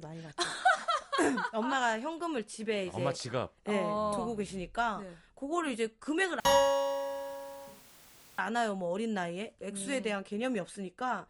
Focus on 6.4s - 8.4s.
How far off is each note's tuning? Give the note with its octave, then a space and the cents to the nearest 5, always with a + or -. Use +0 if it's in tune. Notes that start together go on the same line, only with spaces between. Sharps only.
C#4 +0 A#5 +40